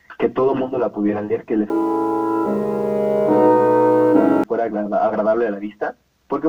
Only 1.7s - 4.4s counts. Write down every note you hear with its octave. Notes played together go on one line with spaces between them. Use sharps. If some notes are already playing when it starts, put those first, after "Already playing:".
Already playing: A2 G#3 C#4 E4
D#2 C#3 G#3
B2 A3 D#4
F#2 C#3 G#3 C#4 E4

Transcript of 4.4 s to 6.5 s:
fuera agradable a la vista, porque